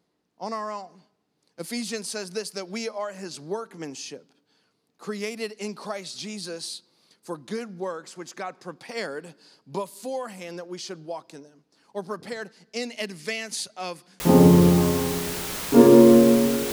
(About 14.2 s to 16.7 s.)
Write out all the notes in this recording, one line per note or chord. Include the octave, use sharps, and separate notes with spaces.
F2 C#3 F3
C#3 A#3 C#4 F4